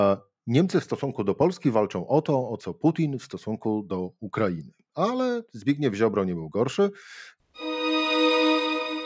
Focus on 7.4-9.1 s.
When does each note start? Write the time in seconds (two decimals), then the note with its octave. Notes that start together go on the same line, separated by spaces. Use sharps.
7.59 D#4 B4 D#6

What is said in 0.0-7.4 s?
Niemcy w stosunku do Polski walczą o to, o co Putin w stosunku do Ukrainy. Ale Zbigniew Ziobro nie był gorszy